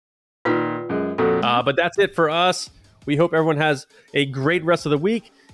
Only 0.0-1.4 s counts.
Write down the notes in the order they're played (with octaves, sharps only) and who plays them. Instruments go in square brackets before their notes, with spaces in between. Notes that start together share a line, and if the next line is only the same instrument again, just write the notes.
[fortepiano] A#2 D#3 [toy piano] F4 B4 F#5
[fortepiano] F#2 G#3
[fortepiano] F2 A#2 F#4 [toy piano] A4